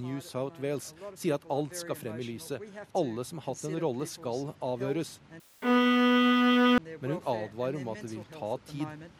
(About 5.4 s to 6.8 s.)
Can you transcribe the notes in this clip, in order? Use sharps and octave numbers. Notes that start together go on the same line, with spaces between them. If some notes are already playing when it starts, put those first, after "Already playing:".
B3